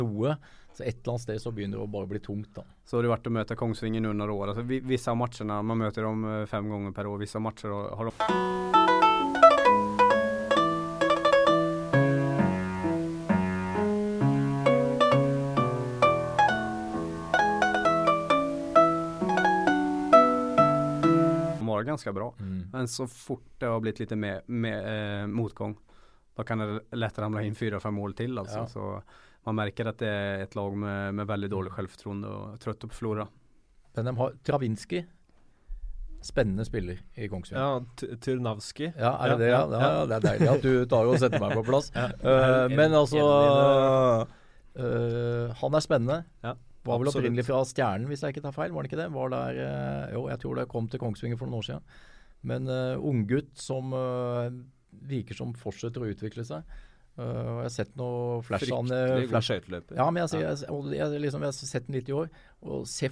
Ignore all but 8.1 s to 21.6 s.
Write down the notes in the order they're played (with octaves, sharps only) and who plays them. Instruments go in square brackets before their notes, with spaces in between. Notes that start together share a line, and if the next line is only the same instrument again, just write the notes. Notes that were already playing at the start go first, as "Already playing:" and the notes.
[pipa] A3
[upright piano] F#3 [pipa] B3
[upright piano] E4 [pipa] A4
[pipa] B4
A4
[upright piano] C#4
[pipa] F#5
E5
D5
C#5
[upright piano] G#2 [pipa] B4
[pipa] B4
[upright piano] A3 [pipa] C#5
[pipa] C#5
[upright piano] E3 [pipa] D5
[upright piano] E4 [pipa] C#5
[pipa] D5
C#5
D5
C#5
[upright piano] E3 [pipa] D5
[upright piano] C#3 [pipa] C#5
[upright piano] F#2
E3
F#2
G#3
C#3
[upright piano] B3 [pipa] C#5
[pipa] D5
[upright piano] C#3 [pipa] C#5
[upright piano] B2 [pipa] D5
[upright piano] E2 [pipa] D5
[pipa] G#5
[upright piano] A3 [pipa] F#5
[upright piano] E2
[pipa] F#5
[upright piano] G#3 [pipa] G#5
[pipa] F#5
F#5
[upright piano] E3 [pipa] E5
[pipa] D5
[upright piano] C#4 [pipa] D5
[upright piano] E3 [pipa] E5
[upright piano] F#3
[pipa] G#5
F#5
G#5
[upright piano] D4 [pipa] F#5
[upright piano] B3 [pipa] E5
[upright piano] D3 [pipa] E5
[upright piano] E3 [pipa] E5